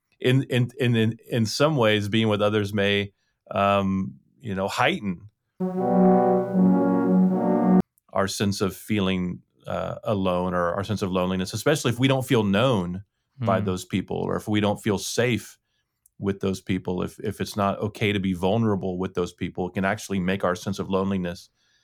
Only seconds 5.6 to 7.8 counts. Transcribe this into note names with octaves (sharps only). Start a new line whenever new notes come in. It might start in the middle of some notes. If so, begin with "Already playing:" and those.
Already playing: F#3
B2 G3 B3 F#4
A#2 F#3 A#3 C#4
F#3
B2 F#3 A#3 D4 F#4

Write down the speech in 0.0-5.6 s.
in, in, in, in, some ways, being with others may, um, you know, heighten